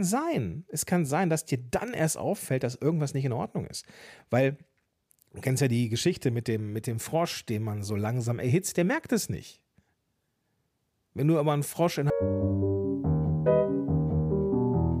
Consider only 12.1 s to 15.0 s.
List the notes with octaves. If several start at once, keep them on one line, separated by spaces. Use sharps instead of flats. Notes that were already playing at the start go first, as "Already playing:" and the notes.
Already playing: A#4 C#5
G2
G2
G3
C#3
D#2
D#2
G3 B4 D#5
C#3
D#2
D#2
G3
B2
E2